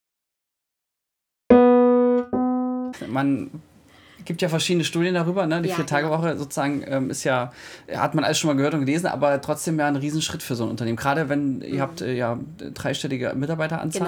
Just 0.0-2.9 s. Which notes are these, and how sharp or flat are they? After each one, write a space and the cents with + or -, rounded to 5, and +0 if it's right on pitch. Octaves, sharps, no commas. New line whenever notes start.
B3 -10
B3 +35